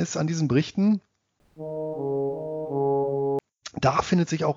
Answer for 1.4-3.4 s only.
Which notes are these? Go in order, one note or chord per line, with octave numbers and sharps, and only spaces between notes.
D#3
C#3
D#3
C#3
C#3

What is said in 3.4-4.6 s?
da findet sich auch